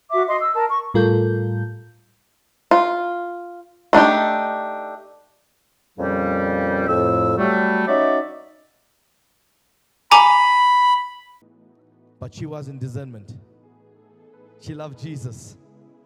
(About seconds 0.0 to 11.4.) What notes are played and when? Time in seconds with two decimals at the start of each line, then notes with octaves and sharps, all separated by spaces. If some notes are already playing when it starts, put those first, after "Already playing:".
0.12 F#4 E5 D6
0.28 D#5 C6
0.41 E6
0.55 A#4 A5
0.68 C#6
0.94 A2 G3 F4 A4 A#4 G6
2.71 F4
3.93 A3 D4 D#4 G4
5.99 F2 A#2 C#3 G3
6.88 F2 A2 E6
7.38 F#3 G3 A3
7.87 C#4 D#4 F#4 C#5 D5 E5
10.11 G#5 A#5 B5 D6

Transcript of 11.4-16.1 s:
but she was in discernment. She loved Jesus.